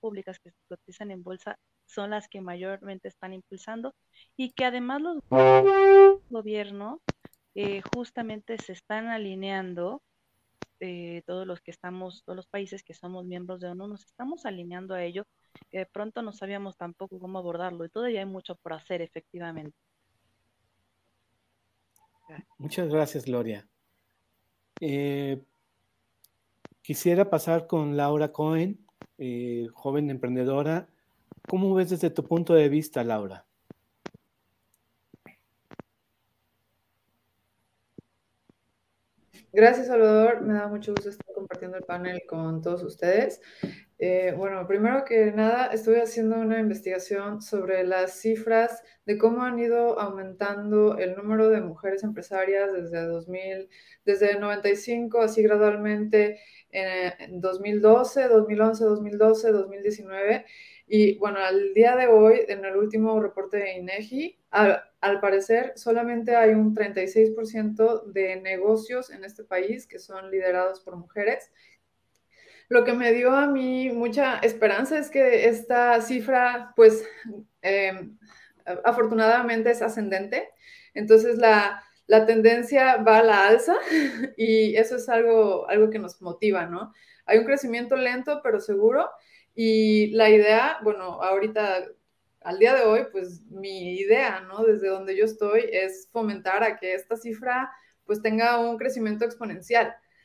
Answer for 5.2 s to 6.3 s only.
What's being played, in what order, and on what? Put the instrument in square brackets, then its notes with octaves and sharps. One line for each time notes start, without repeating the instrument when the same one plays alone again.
[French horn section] C3
G4